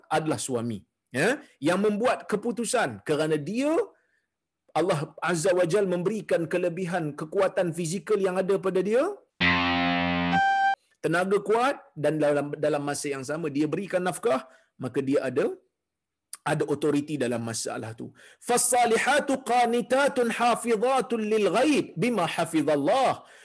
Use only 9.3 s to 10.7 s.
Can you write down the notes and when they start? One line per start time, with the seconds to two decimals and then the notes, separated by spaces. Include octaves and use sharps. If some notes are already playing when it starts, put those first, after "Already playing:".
9.41 F2
10.32 G5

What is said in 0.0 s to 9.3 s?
adalah suami. Ya, yang membuat keputusan kerana dia Allah Azza wa Jal memberikan kelebihan kekuatan fizikal yang ada pada dia,